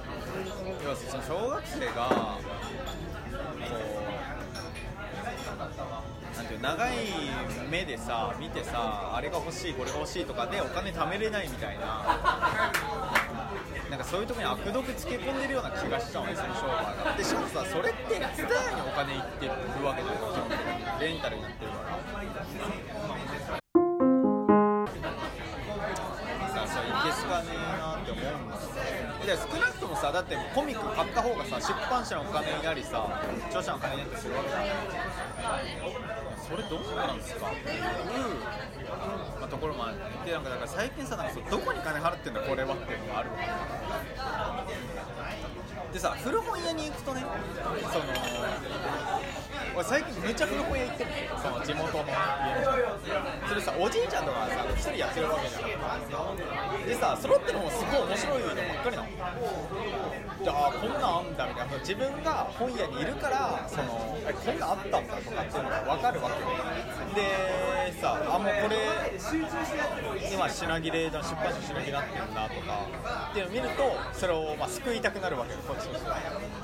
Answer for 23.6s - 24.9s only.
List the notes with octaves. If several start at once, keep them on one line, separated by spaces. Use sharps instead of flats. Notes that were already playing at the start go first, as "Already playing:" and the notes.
F4
C4
G#3
G#3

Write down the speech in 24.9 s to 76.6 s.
さそういけすかねえなって思うんだで少なくともさだってコミック買った方がさ出版社のお金になりさ著者のお金になったりするわけじゃん。それどうなんですか？っていう、まあ、ところもあってなんかだから最近さなんかそうどこに金払ってんだこれはっていうのがある。でさ古本屋に行くとねその俺最近めっちゃ古本屋行ってる。のその地元の家それさおじいちゃんとかさ一人やってるわけじゃん。でさ揃ってる本すごい面白いのばっかりなの。あこんなんあんだみたいな。自分が本屋にいるからそのこんなんあったんだとかっていうのが分かるわけでさあもうこれ今品切れだ出版社品切れになってるなとかっていうのを見るとそれをまあ救いたくなるわけよこっちとしては。